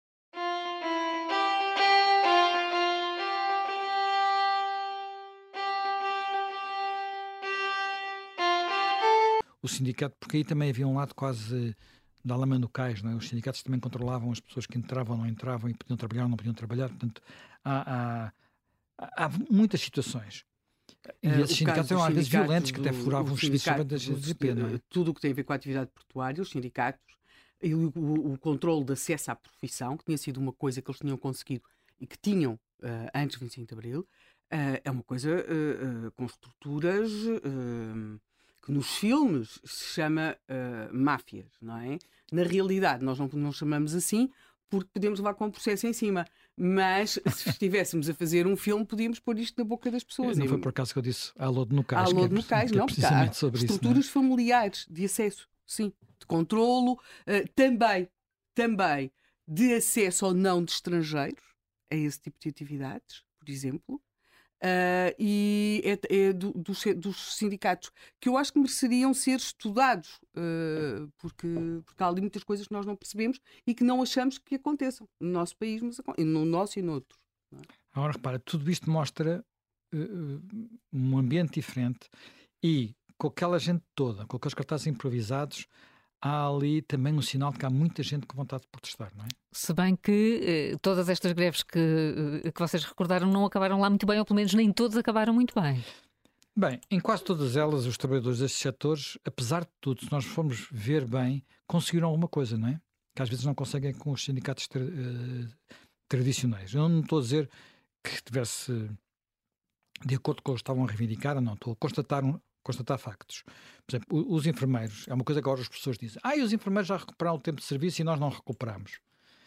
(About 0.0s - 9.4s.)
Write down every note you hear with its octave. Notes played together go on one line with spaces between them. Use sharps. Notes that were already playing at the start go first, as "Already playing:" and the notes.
F4
E4
G4
G4
F4
F4
G4
G4
G4
G4
G4
G4
F4
G4
A4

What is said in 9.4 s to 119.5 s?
o sindicato, porque aí também havia um lado quase da lama no cais, é? os sindicatos também controlavam as pessoas que entravam ou não entravam e podiam trabalhar ou não podiam trabalhar, portanto há, há, há muitas situações. E uh, esses sindicatos eram às vezes violentos, que até furavam os serviços de GP, não é? Tudo o que tem a ver com a atividade portuária, os sindicatos, e o, o, o controle de acesso à profissão, que tinha sido uma coisa que eles tinham conseguido e que tinham uh, antes do 25 de Abril, uh, é uma coisa com estruturas que nos filmes se chama uh, máfias, não é? Na realidade, nós não, não chamamos assim porque podemos levar com um processo em cima. Mas se estivéssemos a fazer um filme, podíamos pôr isto na boca das pessoas. Não foi por acaso que eu disse alô de Nucais. Alô de Nucais, é, não, porque há estruturas isso, familiares de acesso, sim, de controlo, uh, também, também de acesso ou não de estrangeiros a esse tipo de atividades, por exemplo. Uh, e é, é do, do, dos sindicatos que eu acho que mereceriam ser estudados, uh, porque, porque há ali muitas coisas que nós não percebemos e que não achamos que aconteçam no nosso país, mas no nosso e no outro. É? Agora repara, tudo isto mostra uh, um ambiente diferente e com aquela gente toda, com aqueles cartazes improvisados, há ali também um sinal de que há muita gente com vontade de protestar, não é? Se bem que eh, todas estas greves que, eh, que vocês recordaram não acabaram lá muito bem, ou pelo menos nem todos acabaram muito bem. Bem, em quase todas elas, os trabalhadores destes setores, apesar de tudo, se nós formos ver bem, conseguiram alguma coisa, não é? Que às vezes não conseguem com os sindicatos tra uh, tradicionais. Eu não estou a dizer que estivesse de acordo com o que estavam a reivindicar, não. Estou a constatar um, constatar factos. Por exemplo, os enfermeiros, é uma coisa que agora as pessoas dizem, ah, os enfermeiros já recuperaram o tempo de serviço e nós não recuperamos.